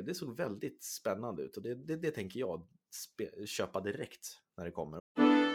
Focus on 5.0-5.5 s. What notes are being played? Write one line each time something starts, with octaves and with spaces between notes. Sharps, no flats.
E3 B3 D4 A4